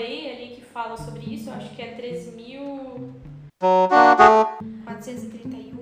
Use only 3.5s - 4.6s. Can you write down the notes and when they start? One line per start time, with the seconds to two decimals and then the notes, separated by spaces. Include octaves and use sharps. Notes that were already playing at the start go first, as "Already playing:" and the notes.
3.62 F#3
3.90 A#3 D4 F#4
4.18 A3 F#4 G#4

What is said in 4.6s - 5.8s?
431.